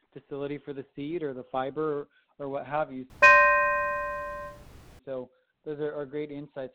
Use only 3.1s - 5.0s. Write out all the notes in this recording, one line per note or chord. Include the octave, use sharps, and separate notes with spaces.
D5 C6 G6 A#6 D#7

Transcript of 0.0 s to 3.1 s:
facility for the seed or the fiber or, or what have you.